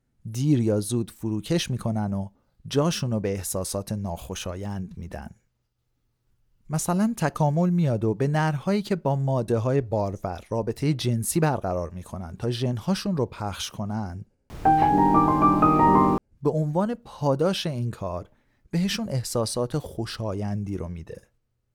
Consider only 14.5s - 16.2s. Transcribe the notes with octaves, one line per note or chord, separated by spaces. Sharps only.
D#3 G5
G#5
G3 D4
A#5
D#3 D6
C6
G3 D4 D6
D#3 D#6
A#5
G3 D4
C6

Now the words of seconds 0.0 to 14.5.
دیر یا زود فروکش می‌کنن و جاشونو به احساسات ناخوشایند میدن. مثلا تکامل میاد و به نرهایی که با ماده های بارور رابطه جنسی برقرار می‌کنن تا ژنهاشون رو پخش کنن